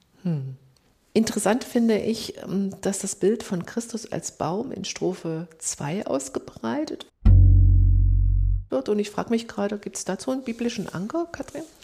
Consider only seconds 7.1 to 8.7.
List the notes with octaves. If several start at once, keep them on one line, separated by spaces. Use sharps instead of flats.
F#1 D4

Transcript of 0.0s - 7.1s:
Interessant finde ich, ähm, dass das Bild von Christus als Baum in Strophe 2 ausgebreitet